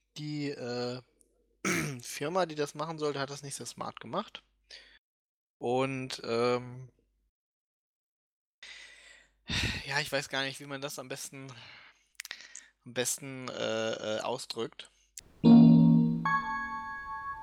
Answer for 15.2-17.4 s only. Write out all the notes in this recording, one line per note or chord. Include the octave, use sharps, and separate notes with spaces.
E3 A#3 C#4
A5 C#6 G#6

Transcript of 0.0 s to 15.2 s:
die äh, Firma, die das machen sollte, hat das nicht so smart gemacht. Und ähm, ja, ich weiß gar nicht, wie man das am besten am besten äh, äh, ausdrückt.